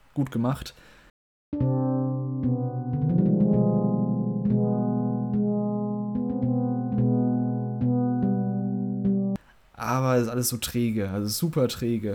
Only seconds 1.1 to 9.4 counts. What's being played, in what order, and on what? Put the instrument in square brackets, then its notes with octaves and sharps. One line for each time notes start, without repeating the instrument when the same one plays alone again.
[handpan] D4
C3 C4
B2 B3
D3
D#3
F3
G3
G#3
G#3
B2 B3
G#3
B2 B3
G#3
B3
C4
B2 B3
G#3
B2 B3
B2 B3
G3
G3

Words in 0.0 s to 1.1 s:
gut gemacht.